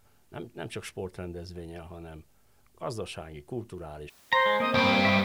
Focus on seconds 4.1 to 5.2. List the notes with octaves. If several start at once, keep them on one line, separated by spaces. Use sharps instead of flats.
C5 A#5 C6
G#3
A#3 C4 D#5
D2 G2 D7
D#5 E5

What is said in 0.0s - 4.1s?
nem, nem csak sportrendezvénye, hanem gazdasági, kulturális